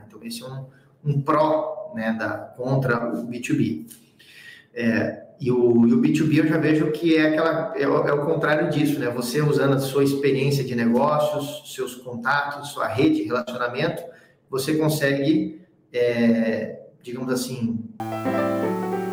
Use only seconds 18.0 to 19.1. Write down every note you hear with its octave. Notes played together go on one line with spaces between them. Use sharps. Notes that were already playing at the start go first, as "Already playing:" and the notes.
Already playing: A2 G5
E5
G3 C4 E4
E5
D5
F#3 A4
F#4
G4